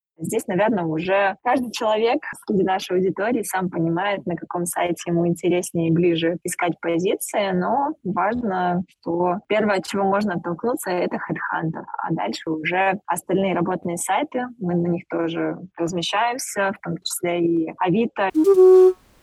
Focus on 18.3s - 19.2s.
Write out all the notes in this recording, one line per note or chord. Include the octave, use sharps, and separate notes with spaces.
D#4
G4
F#4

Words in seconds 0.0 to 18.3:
Здесь, наверное, уже каждый человек среди нашей аудитории сам понимает, на каком сайте ему интереснее и ближе искать позиции, но важно, что первое, от чего можно оттолкнуться, это HeadHunter, а дальше уже остальные работные сайты, мы на них тоже размещаемся, в том числе и Авито,